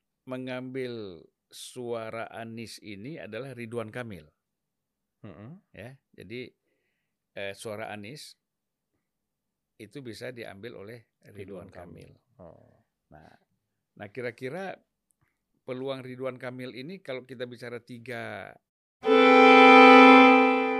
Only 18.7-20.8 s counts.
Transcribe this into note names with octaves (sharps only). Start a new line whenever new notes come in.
C4 G#4 A4 B4 G5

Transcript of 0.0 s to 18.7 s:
mengambil suara Anies ini adalah Ridwan Kamil Mm-mm. ya. Jadi eh, suara Anies itu bisa diambil oleh Ridwan, Kamil. Oh. Nah, nah kira-kira peluang Ridwan Kamil ini kalau kita bicara tiga